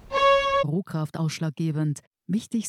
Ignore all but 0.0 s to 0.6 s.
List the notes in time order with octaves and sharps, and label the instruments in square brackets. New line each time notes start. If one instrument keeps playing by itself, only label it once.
[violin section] C#5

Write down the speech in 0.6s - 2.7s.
Rohkraft ausschlaggebend, Wichtig